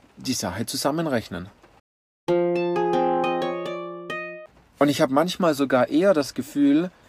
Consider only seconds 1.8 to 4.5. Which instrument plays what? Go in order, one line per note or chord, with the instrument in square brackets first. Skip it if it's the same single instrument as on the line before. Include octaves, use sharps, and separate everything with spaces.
[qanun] F3
A5
G#4
C4
D#5
C#5
D5
D#5